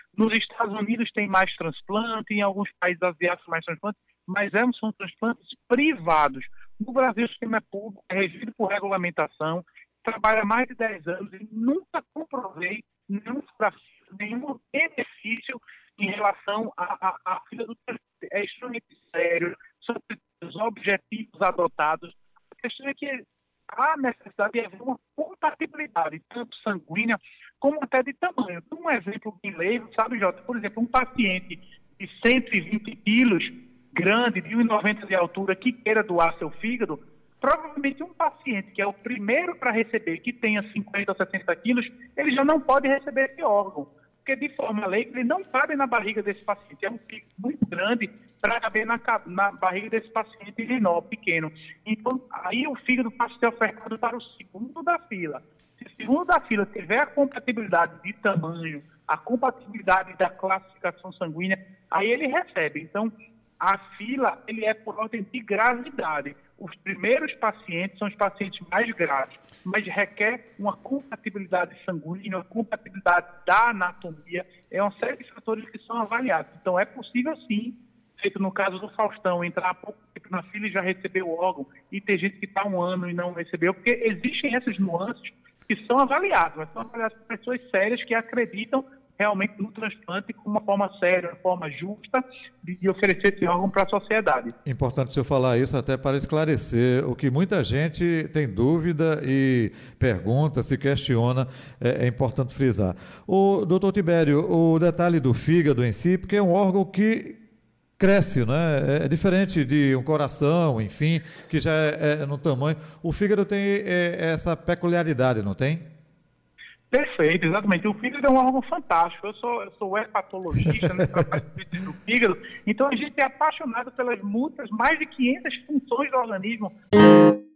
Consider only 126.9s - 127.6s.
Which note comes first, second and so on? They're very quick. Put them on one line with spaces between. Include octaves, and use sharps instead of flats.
G#3 D#4 D#3 F3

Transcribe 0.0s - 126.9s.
Nos Estados Unidos tem mais transplante, em alguns países asiáticos mais transplante, mas são transplantes privados. No Brasil, o sistema é público, é regido por regulamentação, trabalha há mais de 10 anos e nunca comprovei nenhum, nenhum benefício em relação à fila do transplante. É extremamente sério, são os objetivos adotados. A questão é que há necessidade de haver uma compatibilidade, tanto sanguínea como até de tamanho. Um exemplo bem leigo, sabe, Jota? Por exemplo, um paciente de 120 quilos, grande, de 1,90 de altura, que queira doar seu fígado, provavelmente um paciente que é o primeiro para receber, que tenha 50 ou 60 quilos, ele já não pode receber esse órgão porque de forma leiga ele não cabe na barriga desse paciente. É um pico muito grande para caber na, na, barriga desse paciente menor, pequeno. Então, aí o fígado passa a ser ofertado para o segundo da fila. Se o segundo da fila tiver a compatibilidade de tamanho, a compatibilidade da classificação sanguínea, aí ele recebe. Então, a fila ele é por ordem de gravidade os primeiros pacientes são os pacientes mais graves, mas requer uma compatibilidade sanguínea, uma compatibilidade da anatomia, é uma série de fatores que são avaliados. Então é possível sim, feito no caso do Faustão, entrar há pouco tempo na fila e já receber o órgão, e ter gente que está um ano e não recebeu, porque existem essas nuances que são avaliados, mas são avaliados por pessoas sérias que acreditam realmente no transplante como uma forma séria, uma forma justa de, de oferecer esse órgão para a sociedade. Importante o senhor falar isso até para esclarecer o que muita gente tem dúvida e pergunta, se questiona, é, é importante frisar. O doutor Tibério, o detalhe do fígado em si, porque é um órgão que cresce, né? É, é diferente de um coração, enfim, que já é, é no tamanho. O fígado tem é, essa peculiaridade, não tem? Perfeito, exatamente. O fígado é um órgão fantástico. Eu sou, eu sou hepatologista, né, do fígado, então a gente é apaixonado pelas muitas, mais de 500 funções do organismo